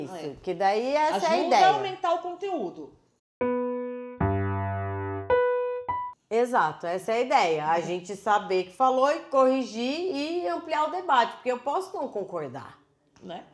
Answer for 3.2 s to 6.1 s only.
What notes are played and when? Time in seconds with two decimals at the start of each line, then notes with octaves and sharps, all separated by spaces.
3.41 B3
4.20 G2
5.30 B4
5.89 B5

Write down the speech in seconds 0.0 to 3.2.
Isso. É. Que daí essa Ajuda é a ideia. a aumentar o conteúdo.